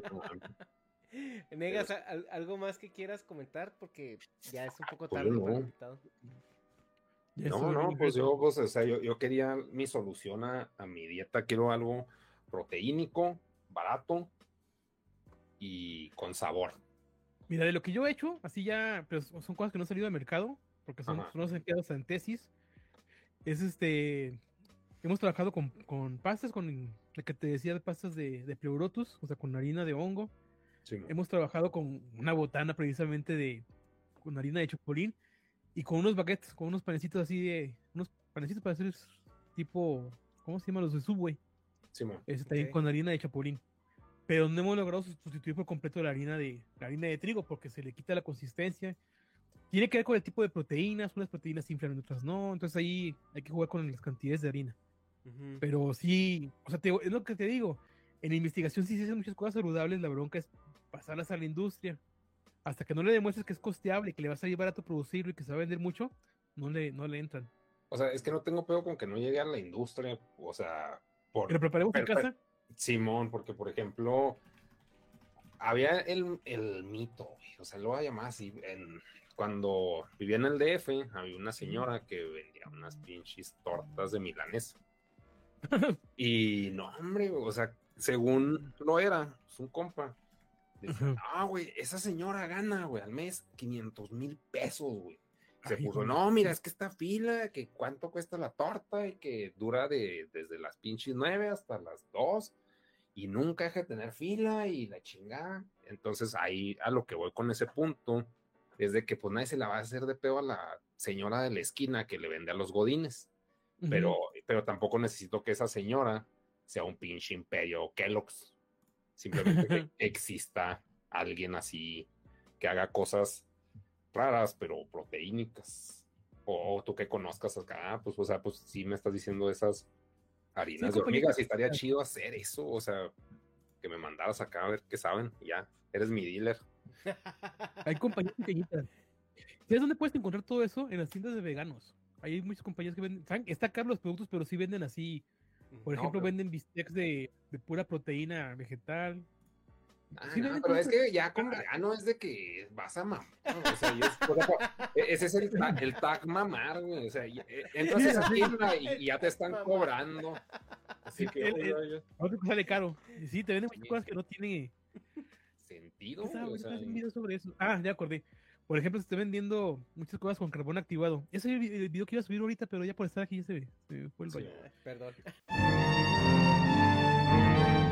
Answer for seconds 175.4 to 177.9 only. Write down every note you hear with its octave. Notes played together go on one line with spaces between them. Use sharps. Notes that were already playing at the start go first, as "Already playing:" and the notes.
G1 G2 D#3 A5
A#5
G1 F2 C3 G3
G2 D3 A3 A5
G1 F2 D#3 A3
G5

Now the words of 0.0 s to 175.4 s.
Negas, ¿algo más que quieras comentar? Porque ya es un poco pues tarde para el invitado. No, no, pues yo, pues, o sea, yo, yo, quería mi solución a, a, mi dieta. Quiero algo proteínico, barato y con sabor. Mira, de lo que yo he hecho, así ya, pero pues, son cosas que no han salido al mercado porque son, los empleados en tesis. Es este. Hemos trabajado con, con pastas, con la que te decía de pastas de, de pleurotus, o sea, con harina de hongo. Hemos trabajado con una botana precisamente de con harina de chapulín y con unos baguettes, con unos panecitos así de unos panecitos para hacer tipo, ¿cómo se llama? Los de Subway. Sí, este, con harina de chapulín. Pero no hemos logrado sustituir por completo la harina de la harina de trigo porque se le quita la consistencia tiene que ver con el tipo de proteínas, unas proteínas inflan, otras no, entonces ahí hay que jugar con las cantidades de harina. Pero sí, o sea, es lo que te digo, en la investigación sí se hacen muchas cosas saludables, la bronca es pasarlas a la industria. Hasta que no le demuestres que es costeable, que le vas a llevar a tu producirlo y que se va a vender mucho, no le, no le entran. o sea, es que no tengo pedo con que no llegue a la industria, o sea, por... ¿Pero preparemos en casa? Simón, porque por ejemplo, había el, mito, o sea, lo voy a llamar así, en, cuando vivía en el DF, había una señora que vendía unas pinches tortas de milanesa. y no, hombre, o sea, según lo era, es un compa. ah, güey, esa señora gana, güey, al mes 500 mil pesos, güey. Se puso, no, mira, es que esta fila, que cuánto cuesta la torta y que dura de, desde las pinches nueve hasta las dos y nunca deja de tener fila y la chingada. Entonces ahí a lo que voy con ese punto es de que pues nadie se la va a hacer de pedo a la señora de la esquina que le vende a los godines. pero, pero tampoco necesito que esa señora sea un pinche imperio Kellogg's. Simplemente que exista alguien así que haga cosas raras, pero proteínicas. O, tú que conozcas acá, pues, o sea, pues sí me estás diciendo esas harinas de hormigas y estaría chido hacer eso, o sea, que me mandaras acá a ver qué saben, ya, eres mi dealer. Hay compañías pequeñitas. ¿Sabes dónde puedes encontrar todo eso? En las tiendas de veganos. Hay muchas compañías que venden, está caro los productos, pero sí venden así. Por ejemplo, venden bistecs de, de pura proteína vegetal, Ah, pero es que ya con no es de que vas a mamar. O sea, e-, ese es el, el, tag mamar, güey. O sea, eh, entras a tienda y, ya te están cobrando. Así que. El, sale caro. Sí, te venden muchas cosas que no tienen sentido. O sea, sobre eso. Ah, ya acordé. Por ejemplo, se está vendiendo muchas cosas con carbón activado. Ese es el video que iba a subir ahorita, pero ya por estar aquí ya se, se fue el rollo. perdón.